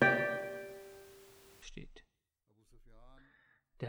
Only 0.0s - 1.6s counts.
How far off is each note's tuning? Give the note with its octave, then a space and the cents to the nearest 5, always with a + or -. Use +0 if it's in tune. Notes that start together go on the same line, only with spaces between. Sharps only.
G4 +0 D5 +0 G5 +0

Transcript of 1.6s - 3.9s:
steht. Der